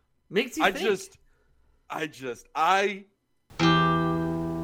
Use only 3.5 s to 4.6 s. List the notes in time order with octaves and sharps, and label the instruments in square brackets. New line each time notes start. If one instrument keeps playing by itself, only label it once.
[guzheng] E2 G4